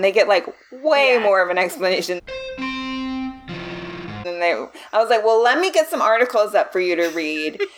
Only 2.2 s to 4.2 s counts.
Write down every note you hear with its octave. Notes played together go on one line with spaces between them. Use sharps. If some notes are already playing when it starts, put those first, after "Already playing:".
C5
C4 C6
D#3 F3
G#2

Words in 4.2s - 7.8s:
than they. I was like, "Well, let me get some articles up for you to read,